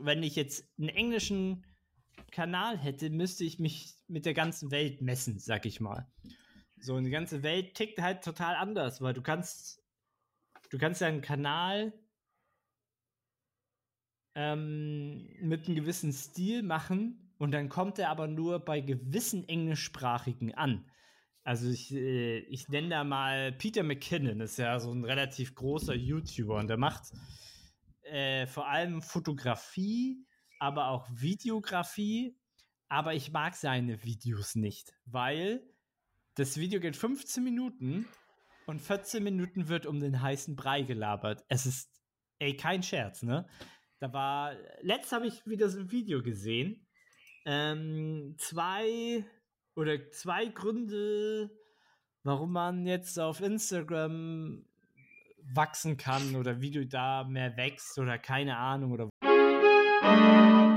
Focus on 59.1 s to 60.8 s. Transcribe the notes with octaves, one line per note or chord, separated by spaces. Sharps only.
C#4 F4 G#4
G#4 G#5
G3 A3 D4 D#5 B5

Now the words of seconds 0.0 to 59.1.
wenn ich jetzt einen englischen Kanal hätte, müsste ich mich mit der ganzen Welt messen, sag ich mal. So, die ganze Welt tickt halt total anders, weil du kannst, du kannst ja einen Kanal ähm, mit einem gewissen Stil machen, und dann kommt er aber nur bei gewissen englischsprachigen an. Also ich, äh, ich nenne da mal Peter McKinnon, ist ja so ein relativ großer YouTuber und der macht äh, vor allem Fotografie, aber auch Videografie. Aber ich mag seine Videos nicht, weil das Video geht 15 Minuten und 14 Minuten wird um den heißen Brei gelabert. Es ist, ey, kein Scherz, ne? Da war, letzt habe ich wieder so ein Video gesehen. Ähm, zwei oder zwei Gründe, warum man jetzt auf Instagram wachsen kann oder wie du da mehr wächst oder keine Ahnung oder